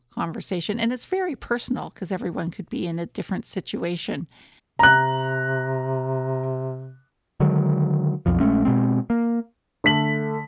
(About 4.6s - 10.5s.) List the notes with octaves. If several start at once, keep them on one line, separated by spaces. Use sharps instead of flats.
C3 A#5 F#6
D3 D#3 F#3 G#3
B1 F2 F3
A#1 G#3 A3 C#4
B2 G#3 C4
A#3
D3 A3 B6 F#7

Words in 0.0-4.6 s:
conversation, and it's very personal because everyone could be in a different situation.